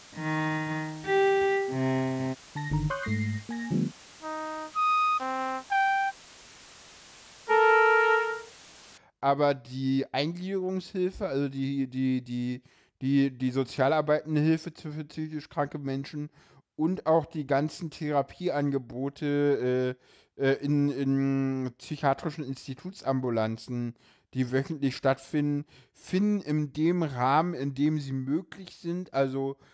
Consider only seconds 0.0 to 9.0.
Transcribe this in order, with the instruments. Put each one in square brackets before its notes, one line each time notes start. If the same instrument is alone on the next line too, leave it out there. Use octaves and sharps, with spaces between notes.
[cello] D#3
G4
C3
[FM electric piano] D3 A5 A#6
G1 D3 D#3 A#5
C#5 C6 C#6 D#6 F#6 G6
G#2 A3 A#6 C7
A#3 G#5 A#6
D3 F3 G3 A3 B3
[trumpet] D#4
D#6
C4
G5
[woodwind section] A4 A#4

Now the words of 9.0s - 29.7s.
Aber die Eingliederungshilfe, also die, die, die die, die sozialarbeitende Hilfe für psychisch kranke Menschen und auch die ganzen Therapieangebote äh, äh, in, in psychiatrischen Institutsambulanzen, die wöchentlich stattfinden, finden in dem Rahmen, in dem sie möglich sind, also